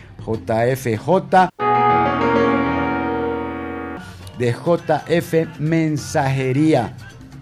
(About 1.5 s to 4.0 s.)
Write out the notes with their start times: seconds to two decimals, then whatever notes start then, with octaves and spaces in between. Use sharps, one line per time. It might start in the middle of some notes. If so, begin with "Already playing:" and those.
1.60 B2 G#4
1.75 A#3
1.90 E2
2.05 C#4
2.20 A#3 A#4
2.36 C#4
2.51 A#3
2.66 E2